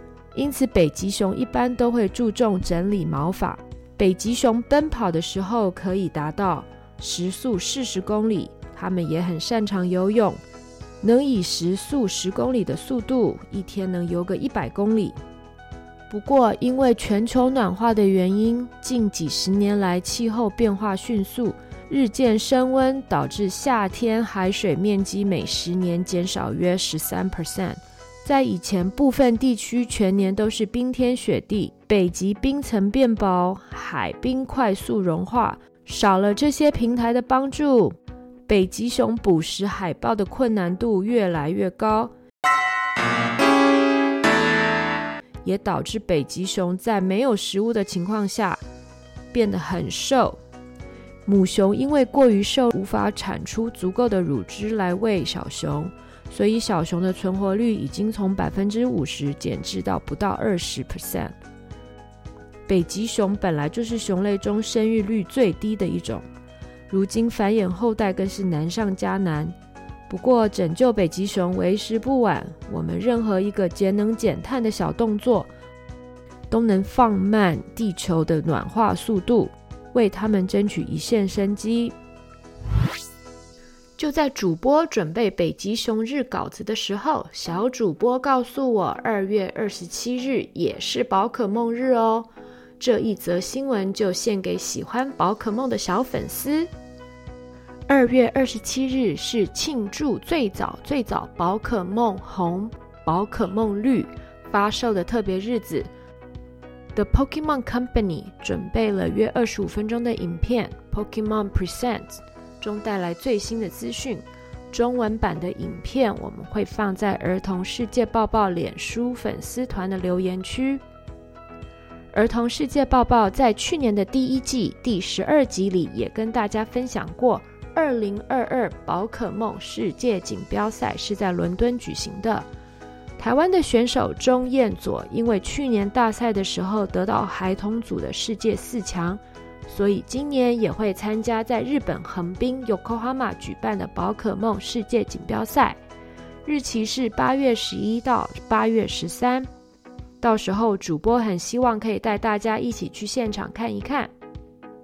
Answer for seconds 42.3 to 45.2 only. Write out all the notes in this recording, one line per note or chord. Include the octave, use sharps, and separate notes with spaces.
F#5 C6 E6 A#6 B6
B1 A#2
C#4 E4 G4 G#4
E2 A3 D4 E4 A6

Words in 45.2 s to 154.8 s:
也导致北极熊在没有食物的情况下，变得很瘦，母熊因为过于瘦，无法产出足够的乳汁来喂小熊，所以小熊的存活率已经从百分之五十减至到不到二十 percent。北极熊本来就是熊类中生育率最低的一种，如今繁衍后代更是难上加难。不过拯救北极熊为时不晚，我们任何一个节能减碳的小动作，都能放慢地球的暖化速度，为他们争取一线生机。就在主播准备北极熊日稿子的时候，小主播告诉我，二月二十七日也是宝可梦日哦。这一则新闻就献给喜欢宝可梦的小粉丝。二月二十七日是庆祝最早最早宝可梦红、宝可梦绿发售的特别日子。The Pokemon Company 准备了约二十五分钟的影片《Pokemon Presents》中带来最新的资讯。中文版的影片我们会放在儿童世界抱抱脸书粉丝团的留言区。儿童世界抱抱在去年的第一季第十二集里也跟大家分享过，二零二二宝可梦世界锦标赛是在伦敦举行的。台湾的选手钟彦佐因为去年大赛的时候得到孩童组的世界四强，所以今年也会参加在日本横滨 Yokohama 举办的宝可梦世界锦标赛，日期是八月十一到八月十三。到时候主播很希望可以带大家一起去现场看一看。